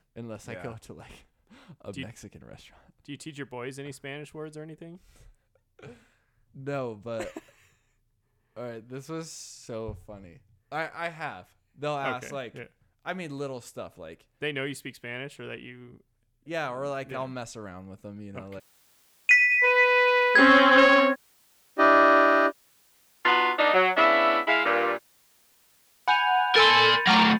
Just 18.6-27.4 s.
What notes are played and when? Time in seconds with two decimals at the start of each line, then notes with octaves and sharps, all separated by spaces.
19.29 B6 D#7
19.63 B4
20.35 C4 C#4 G#6
20.77 C#5
21.78 D4 E4 G4 D5 D#5
23.26 B3 D4 D#4 F4 F#4 B4
23.58 A#2 F3 A#3 D4 D#4
23.74 F#3
23.97 C#3 B3 D4 E4 E5
24.48 G#3 E4 F5
24.66 G2 A#2
26.08 F#5 G#5 B5 G6 F7
26.56 A4 A#4 G#5 C6 E6 A6 C#7 D#7
27.07 F#3 A3 A#5 D6 F6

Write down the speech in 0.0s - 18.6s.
unless I go to like a Do you- Mexican restaurant. Do you teach your boys any Spanish words or anything? No, but all right, this was so funny. I I have. They'll ask Okay, like yeah. I mean little stuff like they know you speak Spanish or that you. Yeah, or like Yeah. I'll mess around with them, you know, Okay.